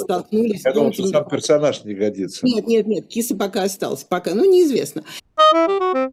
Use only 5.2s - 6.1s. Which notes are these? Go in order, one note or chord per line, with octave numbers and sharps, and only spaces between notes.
D#5
E4
G4
F#4
C4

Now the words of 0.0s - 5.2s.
столкнулись. Я думал, что сам персонаж не годится. Нет, нет, нет, Киса пока остался. Пока, ну, неизвестно.